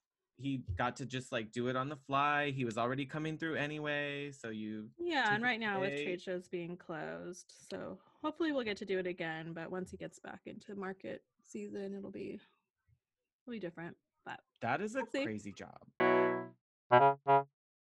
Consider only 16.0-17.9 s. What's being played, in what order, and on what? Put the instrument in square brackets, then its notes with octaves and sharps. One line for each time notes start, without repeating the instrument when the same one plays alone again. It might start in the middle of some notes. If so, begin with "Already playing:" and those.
Already playing: [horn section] B2 F#3 E4
[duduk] B2
C#3
C#3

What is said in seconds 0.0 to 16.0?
he got to just like do it on the fly. He was already coming through anyway, so you Yeah, and right now with trade shows being closed, so hopefully we'll get to do it again. But once he gets back into market season, it'll be it'll be different. But that is a We'll crazy job.